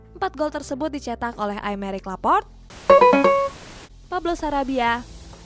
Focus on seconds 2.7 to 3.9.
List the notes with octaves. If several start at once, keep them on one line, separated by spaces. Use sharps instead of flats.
C#5
B4
C#4
C#5